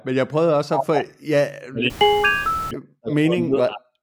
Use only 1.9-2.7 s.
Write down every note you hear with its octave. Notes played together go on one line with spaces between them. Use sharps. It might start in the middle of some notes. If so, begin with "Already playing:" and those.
G#4 G#5 C7 F#7
D6 G6 G#6 D#7 F7
E6